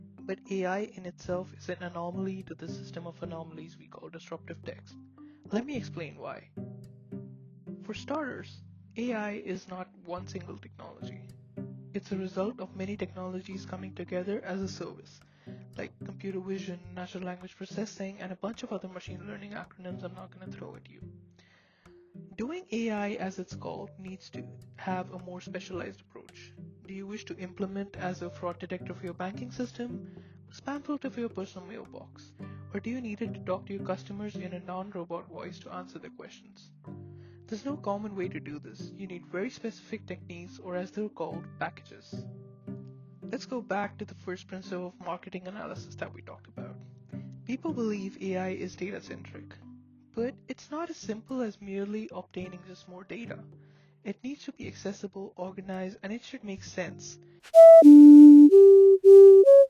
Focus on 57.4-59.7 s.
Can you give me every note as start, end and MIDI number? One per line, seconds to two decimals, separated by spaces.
57.55 57.82 76
57.84 58.49 62
58.51 58.95 67
59.04 59.44 67
59.45 59.61 73